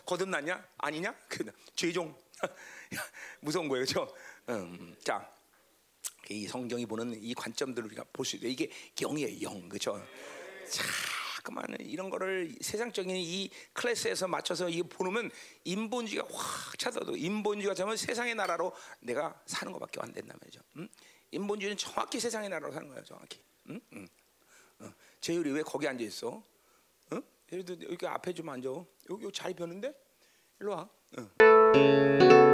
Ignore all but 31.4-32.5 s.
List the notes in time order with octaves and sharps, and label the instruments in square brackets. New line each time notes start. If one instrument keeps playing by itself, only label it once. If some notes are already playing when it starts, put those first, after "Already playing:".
Already playing: [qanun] A3 A4 B4
C#3
B3 F#4
A4